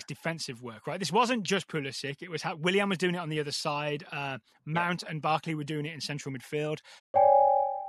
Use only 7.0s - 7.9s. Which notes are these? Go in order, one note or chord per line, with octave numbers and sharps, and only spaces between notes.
C#5 D5 G5 G#5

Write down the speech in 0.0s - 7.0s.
defensive work. Right, this wasn't just Pulisic; it was how Willian was doing it on the other side. Uh, Mount yeah. and Barkley were doing it in central midfield.